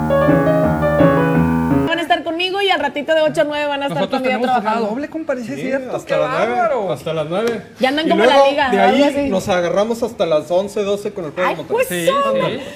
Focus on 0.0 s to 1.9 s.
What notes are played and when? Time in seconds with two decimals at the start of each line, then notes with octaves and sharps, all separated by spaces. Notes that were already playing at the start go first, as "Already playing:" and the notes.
Already playing: D#2
0.10 C#5
0.21 D5
0.28 C#3 E3 C#5
0.46 D#5
0.63 D#2
0.82 D5
0.99 C#3 E3 C#5
1.17 B4
1.35 E2
1.70 C#3